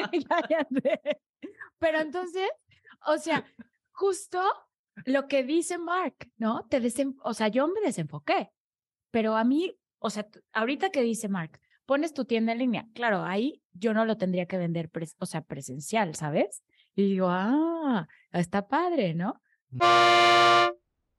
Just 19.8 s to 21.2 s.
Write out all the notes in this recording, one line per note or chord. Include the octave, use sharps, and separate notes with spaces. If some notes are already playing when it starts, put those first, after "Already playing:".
F4 D5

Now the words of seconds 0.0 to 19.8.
cállate. Pero entonces, o sea, justo lo que dice Mark, ¿no? Te desen o sea, yo me desenfoqué, pero a mí, o sea, ahorita que dice Mark, pones tu tienda en línea, claro, ahí yo no lo tendría que vender, o sea, presencial, ¿sabes? Y digo, ah, está padre, ¿no?